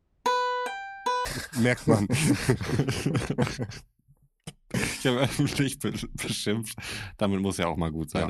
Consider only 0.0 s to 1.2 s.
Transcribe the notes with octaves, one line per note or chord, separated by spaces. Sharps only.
B4
G5
B4